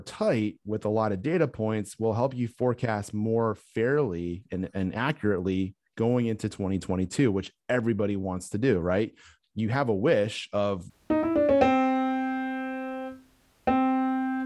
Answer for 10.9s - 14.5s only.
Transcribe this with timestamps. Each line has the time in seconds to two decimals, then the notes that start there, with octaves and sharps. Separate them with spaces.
11.10 D#4
11.23 E4
11.36 D4
11.49 C#4
11.61 C4
13.67 C4